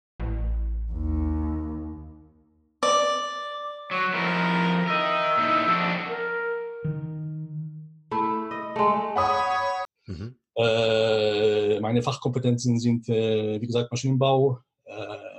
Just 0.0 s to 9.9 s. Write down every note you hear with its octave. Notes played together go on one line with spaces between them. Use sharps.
A1
D#2
D5
F#3 C#5
F2 F3 E4 A#4
A#4 D#5 E5
A#2 D#4 E4
F2 D4 F#4
A#4
D#3
A3 E4
D#5
G#3 A3
C#5 F#5 B5 D#6